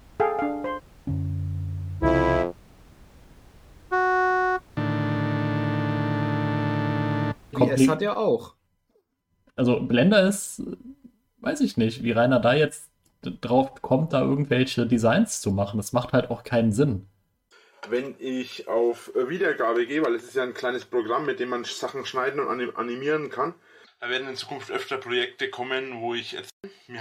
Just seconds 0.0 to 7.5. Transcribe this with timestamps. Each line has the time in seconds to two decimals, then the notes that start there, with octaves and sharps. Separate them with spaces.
0.20 G#4 A4 F5 G5
0.39 D4 F5
0.64 C5 C6
1.07 F#2 D3 C#4
2.02 C2 F2 C#3 E4
3.92 F#4
4.77 A2 D3 D#3 D4